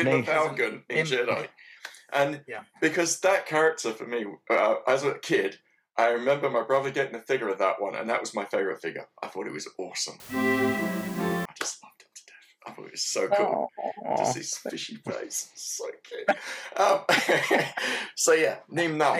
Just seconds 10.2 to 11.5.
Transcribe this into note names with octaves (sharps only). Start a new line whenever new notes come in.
A2 C4 G4 E5
F#3 G#3 E4
F3 G#3 C#4 F4 G4 A4